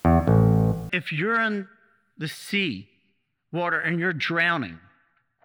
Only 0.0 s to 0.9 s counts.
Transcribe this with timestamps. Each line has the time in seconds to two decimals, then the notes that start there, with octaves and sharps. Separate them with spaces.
0.05 E2
0.27 A1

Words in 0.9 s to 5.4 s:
if you're in the sea, water, and you're drowning,